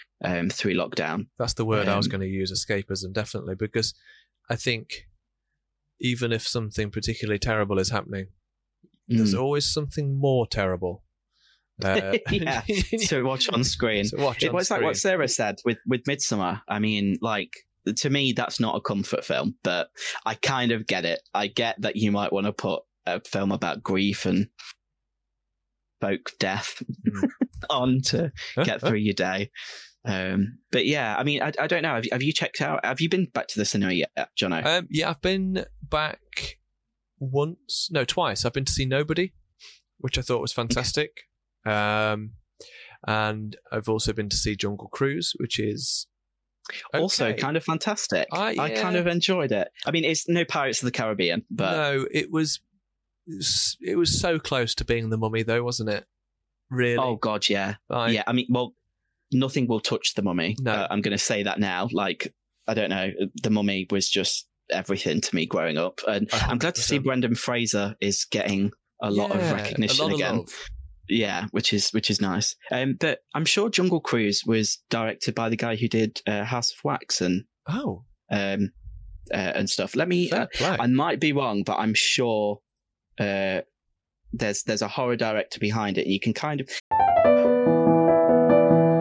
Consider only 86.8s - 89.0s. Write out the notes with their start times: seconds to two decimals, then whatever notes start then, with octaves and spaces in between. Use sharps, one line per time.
86.91 A5
86.99 G5
87.08 F5
87.16 E5
87.24 B3 D5
87.45 B3
87.66 E3
87.87 E3
88.08 E4
88.29 B3
88.49 E3 D5
88.71 E3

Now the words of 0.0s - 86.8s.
um, through lockdown. That's the word um, I was um, going to use, escapism, definitely, because I think even if something particularly terrible is happening, mm. there's always something more terrible uh, yeah, to watch on screen. Watch it was like what Sarah said with with Midsommar. I mean, like to me, that's not a comfort film, but I kind of get it. I get that you might want to put a film about grief and folk death mm. on to get through your day. Um, but yeah, I mean, I, I don't know. Have you, have you, checked out? Have you been back to the cinema yet, Jono? Um, yeah, I've been back once, no, twice. I've been to see Nobody which I thought was fantastic. Um, and I've also been to see Jungle Cruise, which is Also, kind of fantastic. Ah, I kind of enjoyed it. I mean, it's no Pirates of the Caribbean, but no, it was it was so close to being the Mummy, though, wasn't it? Really? oh god, yeah, Like, yeah. I mean, well, nothing will touch the Mummy. No. Uh, I'm going to say that now. Like, I don't know, the Mummy was just everything to me growing up, and I'm glad to see Brendan Fraser is getting a lot Yeah, of recognition lot of again. love. Yeah, which is which is nice. Um, but I'm sure Jungle Cruise was directed by the guy who did uh, House of Wax and Oh, um uh, and stuff. Let me. Uh, I might be wrong, but I'm sure uh, there's there's a horror director behind it. You can kind of.